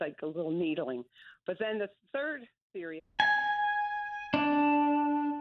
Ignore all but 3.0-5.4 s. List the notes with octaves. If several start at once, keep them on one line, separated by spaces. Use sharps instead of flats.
G#5
D4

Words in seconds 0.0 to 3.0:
like a little needling. But then the third theory